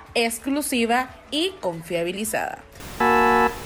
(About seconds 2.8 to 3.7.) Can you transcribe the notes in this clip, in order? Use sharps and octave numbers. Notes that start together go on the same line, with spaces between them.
A#3 F#4 G#5 A5 B5 E6